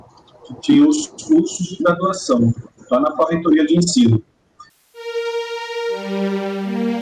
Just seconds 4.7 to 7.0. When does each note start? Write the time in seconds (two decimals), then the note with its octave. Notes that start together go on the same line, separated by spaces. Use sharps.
4.93 A#4
5.88 G3
6.62 A#3